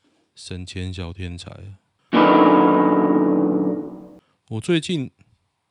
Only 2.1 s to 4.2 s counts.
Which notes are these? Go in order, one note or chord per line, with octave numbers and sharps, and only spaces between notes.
F#2 A#2 D3 D#3 D#4 B4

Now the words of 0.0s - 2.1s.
省钱小天才啊！